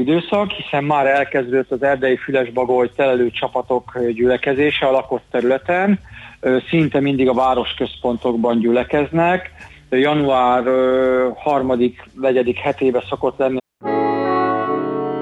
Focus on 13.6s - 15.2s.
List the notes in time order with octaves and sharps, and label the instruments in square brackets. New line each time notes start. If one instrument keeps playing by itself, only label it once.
[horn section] A2 F#3 A3 C#4 E4 G#4
F#4
C#3 F#3 A3 D#4